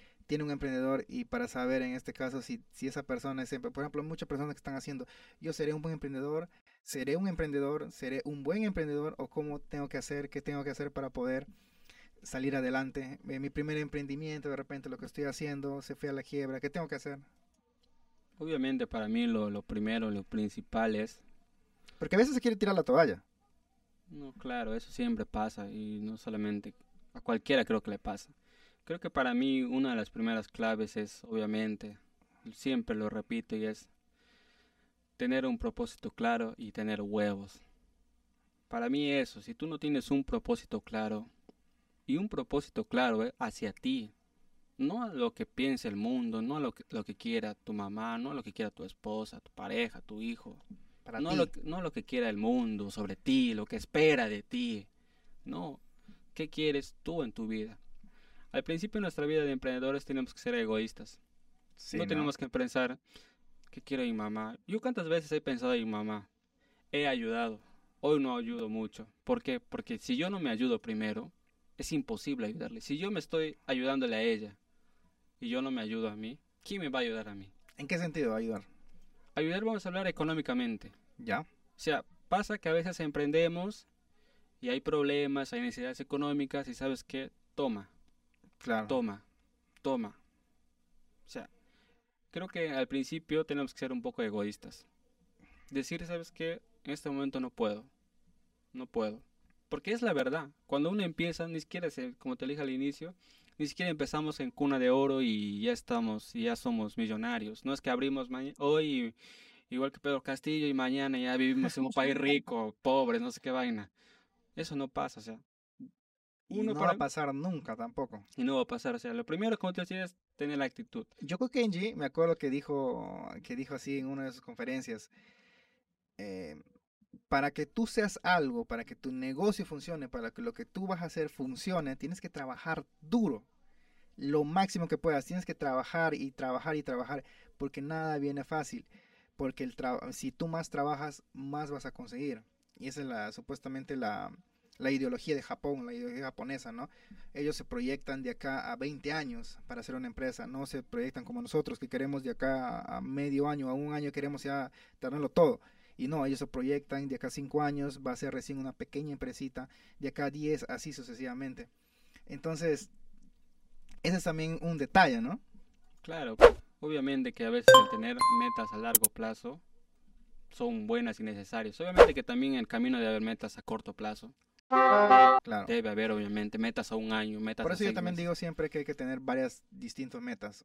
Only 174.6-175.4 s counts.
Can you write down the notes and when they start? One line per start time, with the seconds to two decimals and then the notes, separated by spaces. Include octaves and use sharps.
174.72 C4 G4
174.90 G#3
175.09 C4 G4